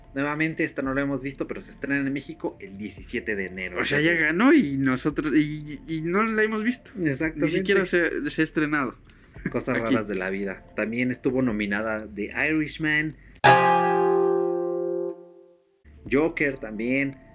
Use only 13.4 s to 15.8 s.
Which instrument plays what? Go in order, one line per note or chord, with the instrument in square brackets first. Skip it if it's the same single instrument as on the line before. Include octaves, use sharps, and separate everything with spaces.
[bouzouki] F3 F4 G4 G#5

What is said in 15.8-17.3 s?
Joker también,